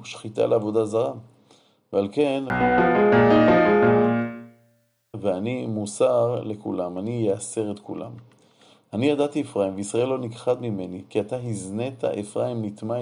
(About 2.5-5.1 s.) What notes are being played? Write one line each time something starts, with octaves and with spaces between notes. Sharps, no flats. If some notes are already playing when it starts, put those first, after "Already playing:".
Already playing: B1
B3
F3
G#3
A#2
D#4
F3
G#3
A#2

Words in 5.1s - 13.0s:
ואני מוסר לכולם, אני אאסר את כולם. אני ידעתי אפרים, וישראל לא נכחד ממני, כי אתה הזנית אפרים נטמע